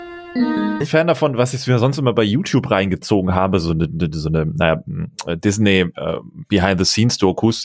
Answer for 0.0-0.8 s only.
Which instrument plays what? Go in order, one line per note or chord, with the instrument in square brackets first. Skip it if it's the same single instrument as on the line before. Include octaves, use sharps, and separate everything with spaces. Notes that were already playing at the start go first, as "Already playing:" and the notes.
Already playing: [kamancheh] F4
[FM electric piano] B3
[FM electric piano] A#3 [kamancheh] D#4
[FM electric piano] G#3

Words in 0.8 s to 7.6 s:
so ein Fan davon, was ich mir sonst immer bei YouTube reingezogen habe, so eine, so eine naja, äh, Disney uh, Behind-the-Scenes-Dokus.